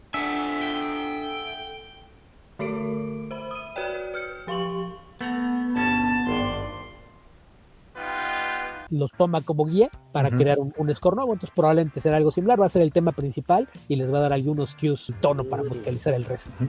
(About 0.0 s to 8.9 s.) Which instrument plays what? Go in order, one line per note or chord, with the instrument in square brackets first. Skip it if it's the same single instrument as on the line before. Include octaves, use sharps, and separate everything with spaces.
[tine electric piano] D4 [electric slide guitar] A4 F#5 G#5 [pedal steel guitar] E5
[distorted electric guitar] G5
[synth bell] D3 A3 A4 A#4 D6 D7
C5 E5 B5
D#6 D#7
F#4 B4 C#5 D5 G5
B4 F6 G6 C#7
F3 G4 F5 C6 C#6 F#7
[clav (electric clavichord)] A3 F#5 A#5 [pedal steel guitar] B3
[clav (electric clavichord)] G1 B2 C#4 [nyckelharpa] A5
[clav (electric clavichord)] G#1 G2 [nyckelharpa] D5 C6
[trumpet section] G3 B3 D#4 F4 B4 G5